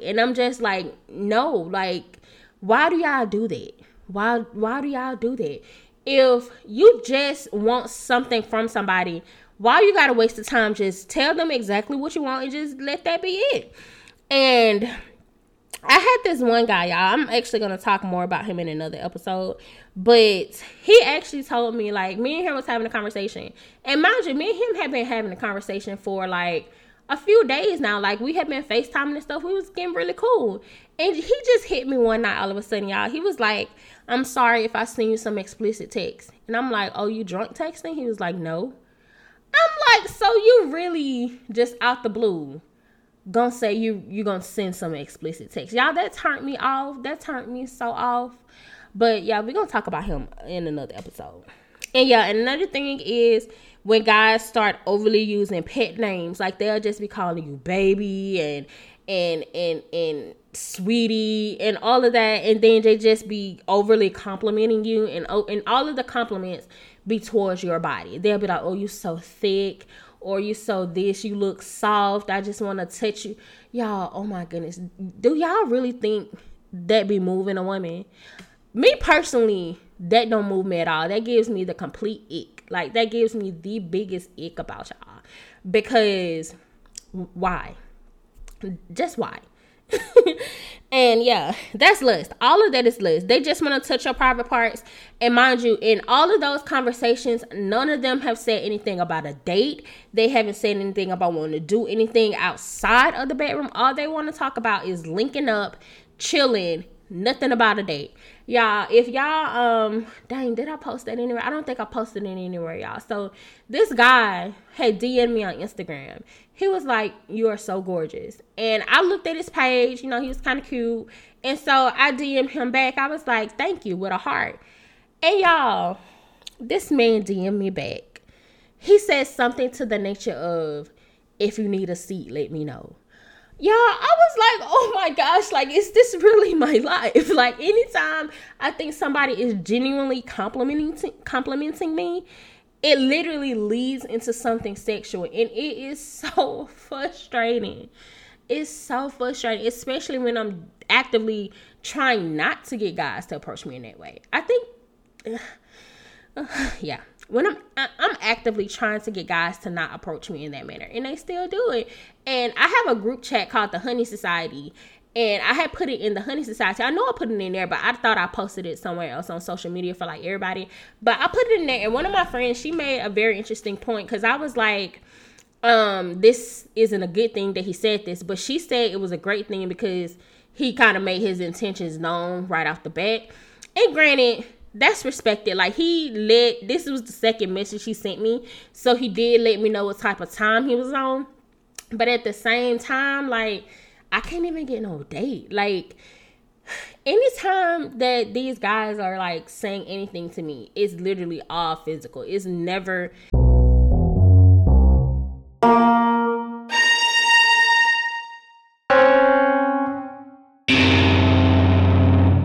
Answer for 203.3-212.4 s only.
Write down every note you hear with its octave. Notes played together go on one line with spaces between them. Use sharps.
B1
E1
F#2
C2
A#3
A#5
C4 C#4 C5 C#5 G5 F#6
F#2 C3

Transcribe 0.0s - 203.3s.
And I'm just like, no, like, why do y'all do that? Why why do y'all do that? If you just want something from somebody, why you gotta waste the time? Just tell them exactly what you want and just let that be it. And I had this one guy, y'all. I'm actually gonna talk more about him in another episode. But he actually told me, like, me and him was having a conversation. And mind you, me and him have been having a conversation for like a few days now. Like we had been FaceTiming and stuff. We was getting really cool. And he just hit me one night all of a sudden, y'all. He was like, I'm sorry if I send you some explicit text. And I'm like, Oh, you drunk texting? He was like, No. I'm like, so you really just out the blue gonna say you you gonna send some explicit text. Y'all, that turned me off. That turned me so off. But yeah, we're gonna talk about him in another episode. And yeah, another thing is when guys start overly using pet names, like they'll just be calling you baby and and and and sweetie and all of that, and then they just be overly complimenting you, and oh, and all of the compliments be towards your body. They'll be like, "Oh, you so thick," or you so this, you look soft. I just want to touch you. Y'all, oh my goodness. Do y'all really think that be moving a woman? Me personally, that don't move me at all. That gives me the complete ick. Like that gives me the biggest ick about y'all. Because why? Just why? and yeah, that's lust. All of that is lust. They just want to touch your private parts. And mind you, in all of those conversations, none of them have said anything about a date. They haven't said anything about wanting to do anything outside of the bedroom. All they want to talk about is linking up, chilling, nothing about a date. Y'all, if y'all um dang, did I post that anywhere? I don't think I posted it anywhere, y'all. So this guy had DM me on Instagram. He was like, You are so gorgeous. And I looked at his page, you know, he was kind of cute. And so I DM'd him back. I was like, Thank you, with a heart. And y'all, this man DM'd me back. He said something to the nature of, If you need a seat, let me know yeah, I was like, oh my gosh, like, is this really my life? Like, anytime I think somebody is genuinely complimenting complimenting me, it literally leads into something sexual, and it is so frustrating. It's so frustrating, especially when I'm actively trying not to get guys to approach me in that way. I think, uh, yeah, when I'm I'm actively trying to get guys to not approach me in that manner, and they still do it. And I have a group chat called the Honey Society, and I had put it in the Honey Society. I know I put it in there, but I thought I posted it somewhere else on social media for like everybody. But I put it in there, and one of my friends she made a very interesting point because I was like, um, this isn't a good thing that he said this, but she said it was a great thing because he kind of made his intentions known right off the bat. And granted, that's respected. Like he let this was the second message he sent me, so he did let me know what type of time he was on. But at the same time, like I can't even get no date. Like anytime that these guys are like saying anything to me, it's literally all physical. It's never